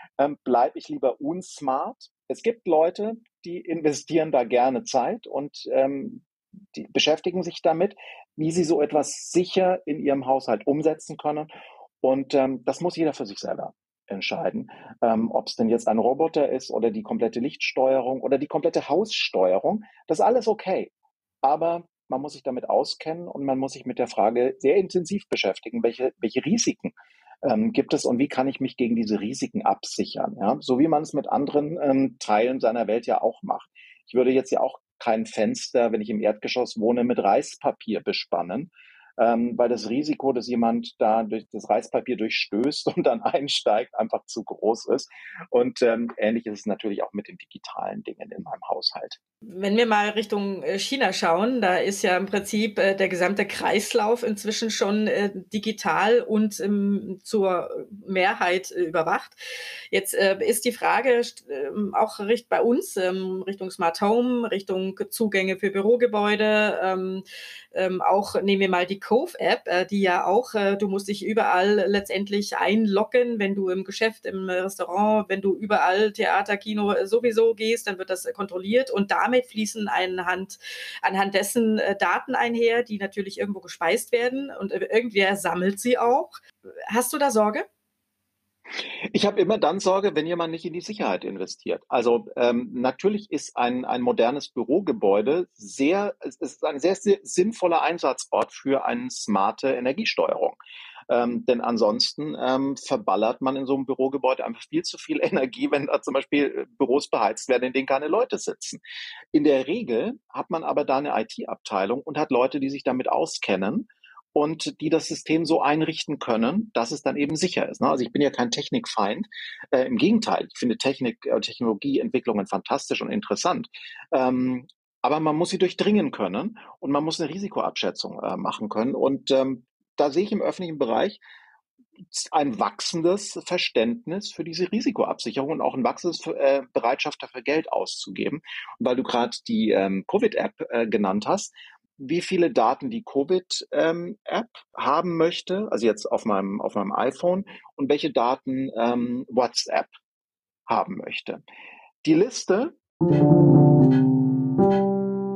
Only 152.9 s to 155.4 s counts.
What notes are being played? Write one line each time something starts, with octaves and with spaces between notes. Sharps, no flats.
F3
D3
D3
F3
D3
C3
D3
C3
G3